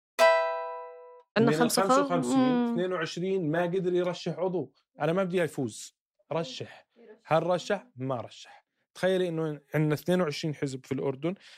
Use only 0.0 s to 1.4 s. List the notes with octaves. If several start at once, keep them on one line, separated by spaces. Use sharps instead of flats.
B4 E5 G5 B5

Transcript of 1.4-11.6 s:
عندنا 55 22 ما قدر يرشح عضو. أنا ما بدي يفوز رشح. هل رشح؟ ما رشح. تخيلي إنه عندنا 22 حزب في الأردن